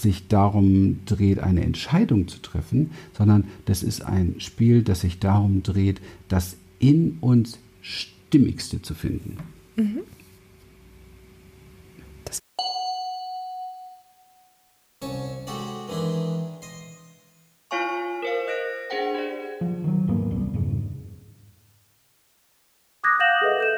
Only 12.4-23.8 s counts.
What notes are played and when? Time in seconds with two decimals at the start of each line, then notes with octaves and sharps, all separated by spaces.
12.59 F#5
15.02 C2 C#4 A5 C#6
15.47 G#3 F#4 G4 A4 D5
15.88 D#3 E3 G#3 D4 E4
16.62 D#5 C6
17.71 E4 F4 C#5 F5 G#5 C#6
18.22 A#4 C5 F5
18.47 D#5 F#6 A#6 D7
18.90 D4 G#4 C5 F#5 G5
19.15 G4 D5
19.61 F3
19.84 D#3 F#3
20.07 D#2 G#2 A#3 B3
20.31 C2 G3
20.54 F2 G#2 C#3
23.04 D6 D#6 F#6 G#6 A#6
23.19 F5 F#5 G6 A#6 E7 F#7
23.42 G#4 A4 B4 D#5 E5
23.58 A4 G6 E7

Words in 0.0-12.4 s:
sich darum dreht, eine Entscheidung zu treffen, sondern das ist ein Spiel, das sich darum dreht, das in uns Stimmigste zu finden. Mhm. Das